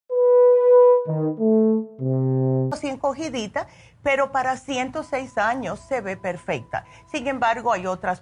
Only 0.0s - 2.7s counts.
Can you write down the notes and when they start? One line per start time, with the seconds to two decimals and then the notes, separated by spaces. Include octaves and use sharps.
0.12 B4
1.07 D#3
1.40 A3
2.01 C3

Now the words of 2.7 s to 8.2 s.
así encogidita, pero para 106 años se ve perfecta. Sin embargo, hay otras